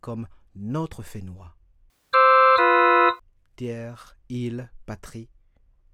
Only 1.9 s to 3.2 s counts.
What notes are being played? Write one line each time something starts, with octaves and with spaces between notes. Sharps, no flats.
C5 D6 E6 F6
F4 B4 D#6 E6